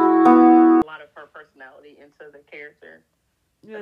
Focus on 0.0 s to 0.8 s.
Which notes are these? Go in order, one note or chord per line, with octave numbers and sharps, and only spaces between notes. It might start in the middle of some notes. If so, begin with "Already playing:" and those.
Already playing: G#3 E4 F#4
B3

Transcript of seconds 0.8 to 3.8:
lot of her personality into the character. You